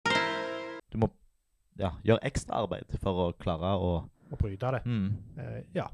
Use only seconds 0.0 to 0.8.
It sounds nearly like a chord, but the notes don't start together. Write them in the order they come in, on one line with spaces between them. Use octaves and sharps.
A#4 C5 E4